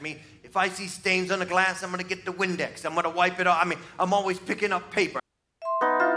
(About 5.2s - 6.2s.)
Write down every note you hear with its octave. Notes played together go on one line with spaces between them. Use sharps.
E5 C6
B3 D#4
E4 F4 E5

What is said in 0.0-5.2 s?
I mean, if I see stains on the glass, I'm going to get the Windex. I'm going to wipe it off. I mean, I'm always picking up paper.